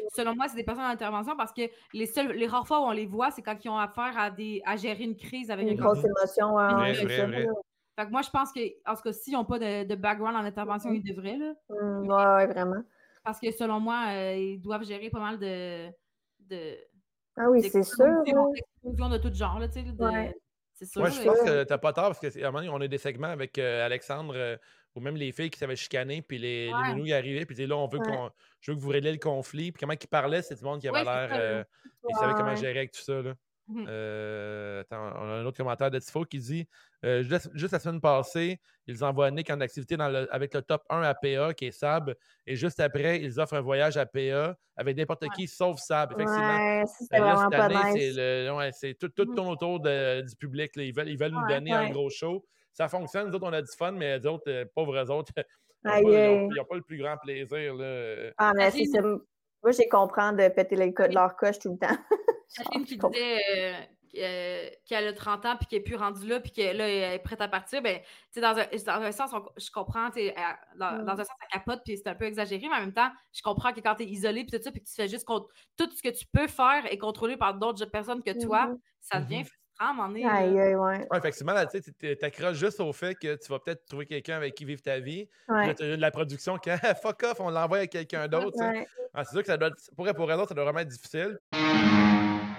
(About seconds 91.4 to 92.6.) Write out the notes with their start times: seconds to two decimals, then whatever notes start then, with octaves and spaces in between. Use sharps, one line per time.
91.53 D#3
91.63 D#3
91.73 A2
91.83 G#2